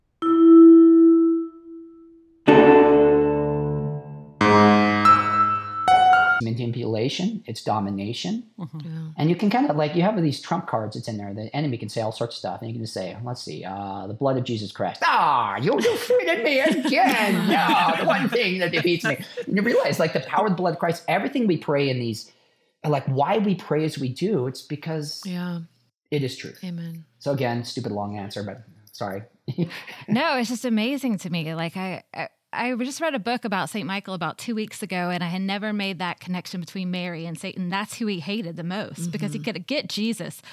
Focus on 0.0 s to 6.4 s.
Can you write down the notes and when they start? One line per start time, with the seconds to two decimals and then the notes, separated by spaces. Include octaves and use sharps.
0.22 E4
2.48 D2 D3 D4 F#4 A4
4.41 G#2
5.05 E6
5.88 F#5
6.13 F6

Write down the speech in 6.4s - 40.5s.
manipulation, it's domination, Yeah. and you can kind of like you have these trump cards that's in there. The enemy can say all sorts of stuff, and you can just say, let's see, uh, the blood of Jesus Christ. Ah, you defeated me again. no, the one thing that defeats me. And you realize like the power of the blood of Christ. Everything we pray in these, like why we pray as we do, it's because Yeah. it is truth. Amen. So again, stupid long answer, but sorry. No, it's just amazing to me. Like I, I, I just read a book about Saint Michael about two weeks ago, and I had never made that connection between Mary and Satan. That's who he hated the most because he mm-hmm. could get Jesus,